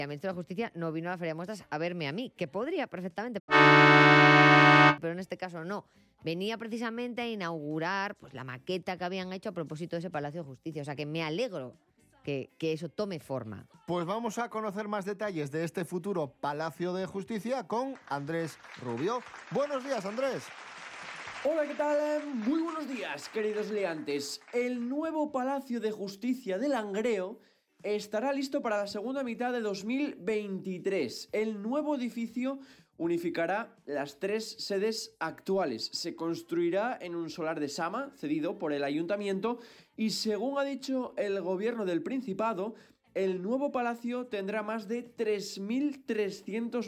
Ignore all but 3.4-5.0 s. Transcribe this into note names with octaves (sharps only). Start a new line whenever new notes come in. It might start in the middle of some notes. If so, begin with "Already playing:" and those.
D3 D#4 F#4 A4